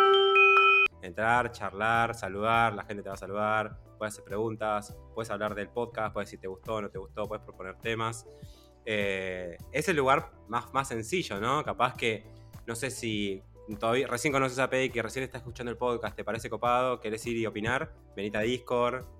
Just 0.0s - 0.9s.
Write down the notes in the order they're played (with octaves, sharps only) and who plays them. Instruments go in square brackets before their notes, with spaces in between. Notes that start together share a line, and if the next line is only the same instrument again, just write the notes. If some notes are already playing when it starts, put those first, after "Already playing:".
Already playing: [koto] G4 [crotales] E6
[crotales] G7
D#7
E6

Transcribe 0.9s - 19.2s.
entrar, charlar, saludar, la gente te va a saludar, puedes hacer preguntas, puedes hablar del podcast, puedes decir te gustó o no te gustó, puedes proponer temas. Eh, es el lugar más, más sencillo, ¿no? Capaz que, no sé si todavía recién conoces a PEI, que recién está escuchando el podcast, te parece copado, querés ir y opinar, venite a Discord,